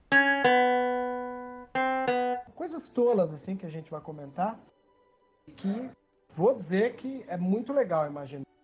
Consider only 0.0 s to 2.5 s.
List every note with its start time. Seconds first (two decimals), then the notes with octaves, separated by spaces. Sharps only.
0.12 C#4
0.44 B3
1.75 C4
2.07 B3